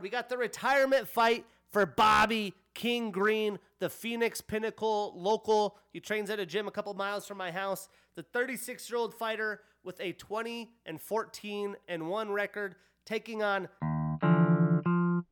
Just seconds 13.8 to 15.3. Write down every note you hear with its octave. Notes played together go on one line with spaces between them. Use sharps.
D#2
D3 E3 F3
F3